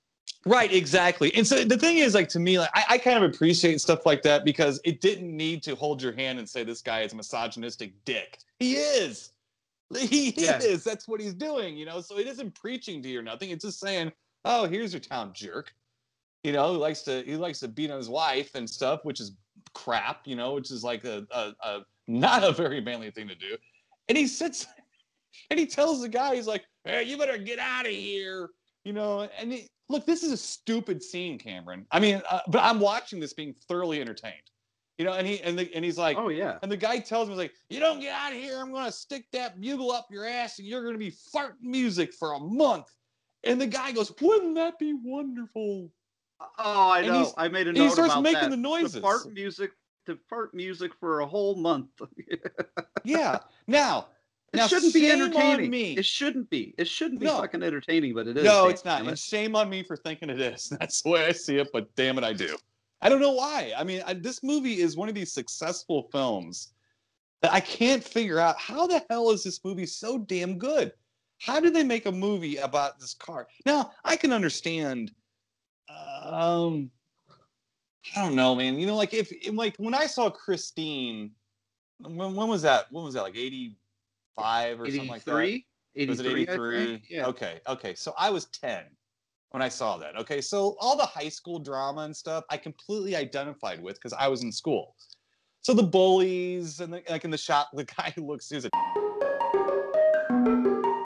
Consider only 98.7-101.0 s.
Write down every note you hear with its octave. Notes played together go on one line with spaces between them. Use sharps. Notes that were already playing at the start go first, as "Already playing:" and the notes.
A#5
G#4
C#5
A#5
G4
C#5
D#5
G6
B3
A4
G4
A#5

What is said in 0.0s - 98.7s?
Right, exactly. And so the thing is, like to me, like I, I kind of appreciate stuff like that because it didn't need to hold your hand and say this guy is a misogynistic dick. He is. He Yeah. is. That's what he's doing, you know. So it isn't preaching to you or nothing. It's just saying, "Oh, here's your town jerk." You know, he likes to he likes to beat on his wife and stuff, which is crap. You know, which is like a, a, a not a very manly thing to do. And he sits and he tells the guy, he's like, "Hey, you better get out of here." You know, and he, look, this is a stupid scene, Cameron. I mean, uh, but I'm watching this being thoroughly entertained. You know, and he and the, and he's like, Oh yeah. and the guy tells him, he's like, "You don't get out of here, I'm gonna stick that bugle up your ass, and you're gonna be farting music for a month." And the guy goes, "Wouldn't that be wonderful?" Oh, I know. I made a note he starts about making that. the noises. The fart music. The fart music for a whole month. Yeah. Now, It now shouldn't be entertaining. me. It shouldn't be. It shouldn't be No. fucking entertaining, but it is. No, it's not. it. And shame on me for thinking it is. That's the way I see it, but damn it, I do. I don't know why. I mean, I, this movie is one of these successful films that I can't figure out how the hell is this movie so damn good? How did they make a movie about this car? Now, I can understand um, I don't know, man. You know, like if like when I saw Christine, when, when was that? When was that? Like eighty five or something like that. 83? Was it 83, I 83? think. Yeah. Okay, okay. So I was 10 when I saw that. Okay, so all the high school drama and stuff I completely identified with because I was in school. So the bullies and the, like in the shot, the guy who looks who's a